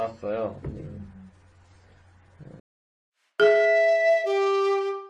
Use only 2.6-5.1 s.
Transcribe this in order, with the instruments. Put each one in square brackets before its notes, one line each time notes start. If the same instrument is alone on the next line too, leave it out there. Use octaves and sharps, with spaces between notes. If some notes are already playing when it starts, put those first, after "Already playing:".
[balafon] G#4 [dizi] E5
[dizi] G4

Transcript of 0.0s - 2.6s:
음,